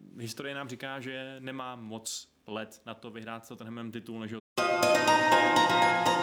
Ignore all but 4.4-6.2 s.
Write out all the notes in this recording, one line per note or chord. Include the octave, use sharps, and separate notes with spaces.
F3 D#5
D#5
D#4
A#5
F3 G#5
A#5
F3
G#5
F3 A#5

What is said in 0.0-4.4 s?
historie nám říká, že nemá moc let na to vyhrát s Tottenhamem titul, než ho,